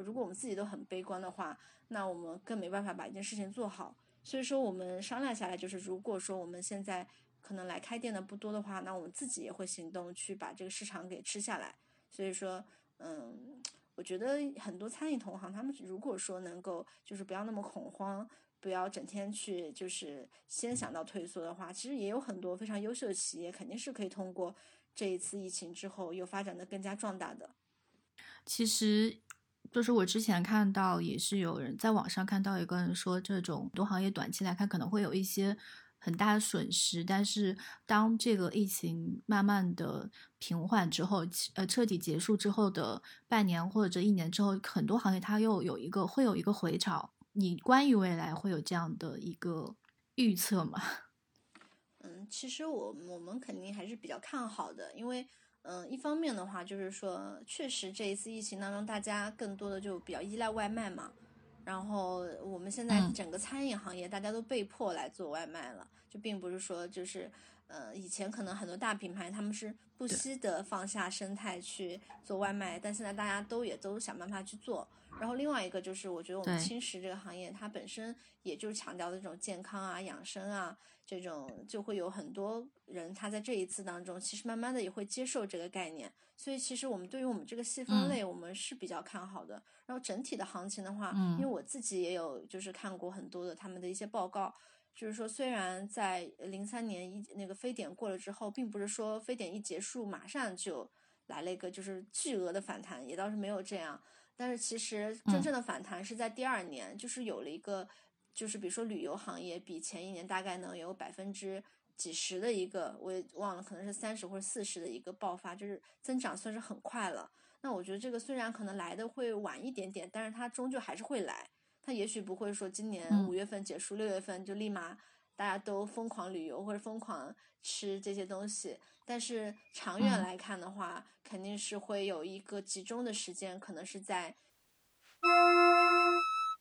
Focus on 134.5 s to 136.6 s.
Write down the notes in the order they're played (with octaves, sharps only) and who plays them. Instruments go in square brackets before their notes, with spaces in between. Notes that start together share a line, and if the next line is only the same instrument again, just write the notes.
[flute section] F4 F5 [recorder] E6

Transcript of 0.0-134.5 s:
如果我们自己都很悲观的话，那我们更没办法把一件事情做好。所以说，我们商量下来就是，如果说我们现在。可能来开店的不多的话，那我们自己也会行动去把这个市场给吃下来。所以说，嗯，我觉得很多餐饮同行，他们如果说能够就是不要那么恐慌，不要整天去就是先想到退缩的话，其实也有很多非常优秀的企业，肯定是可以通过这一次疫情之后又发展的更加壮大的。其实，就是我之前看到也是有人在网上看到一个人说，这种多行业短期来看可能会有一些。很大的损失，但是当这个疫情慢慢的平缓之后，呃，彻底结束之后的半年或者一年之后，很多行业它又有一个会有一个回潮。你关于未来会有这样的一个预测吗？嗯，其实我我们肯定还是比较看好的，因为嗯，一方面的话就是说，确实这一次疫情当中，大家更多的就比较依赖外卖嘛。然后我们现在整个餐饮行业，大家都被迫来做外卖了，就并不是说就是。呃，以前可能很多大品牌他们是不惜的放下生态去做外卖，但现在大家都也都想办法去做。然后另外一个就是，我觉得我们轻食这个行业，它本身也就是强调的这种健康啊、养生啊这种，就会有很多人他在这一次当中，其实慢慢的也会接受这个概念。所以其实我们对于我们这个细分类，我们是比较看好的。然后整体的行情的话，因为我自己也有就是看过很多的他们的一些报告。就是说，虽然在零三年一那个非典过了之后，并不是说非典一结束马上就来了一个就是巨额的反弹，也倒是没有这样。但是其实真正的反弹是在第二年，就是有了一个，就是比如说旅游行业比前一年大概能有百分之几十的一个，我也忘了，可能是三十或者四十的一个爆发，就是增长算是很快了。那我觉得这个虽然可能来的会晚一点点，但是它终究还是会来。他也许不会说今年五月份结束，六月份就立马大家都疯狂旅游或者疯狂吃这些东西。但是长远来看的话，肯定是会有一个集中的时间，可能是在